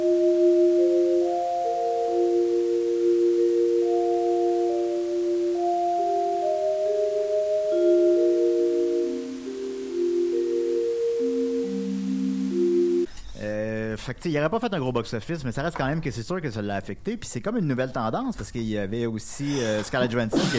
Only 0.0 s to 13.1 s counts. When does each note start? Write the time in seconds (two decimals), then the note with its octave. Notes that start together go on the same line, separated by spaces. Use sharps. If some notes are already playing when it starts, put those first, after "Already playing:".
Already playing: F4 D#5
0.34 F4
0.78 C5
1.21 F5
1.65 A#4
2.08 F4
2.51 A#4
2.95 F4
3.38 A#4
3.82 F5
4.25 F4
4.69 D5
5.12 F4
5.55 F5
5.98 G4
6.42 D#5
6.86 G#4
7.29 D#5
7.72 F4
8.17 A#4
8.59 D4
9.03 C4
9.46 G4
9.89 F4
10.33 A#4
10.76 A#4
11.19 C4
11.63 G3
12.07 C4
12.51 F4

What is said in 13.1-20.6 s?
Euh, fait que, il aurait pas fait un gros box-office, mais ça reste quand même que c'est sûr que ça l'a affecté. Puis c'est comme une nouvelle tendance parce qu'il y avait aussi euh, Scarlett Johansson qui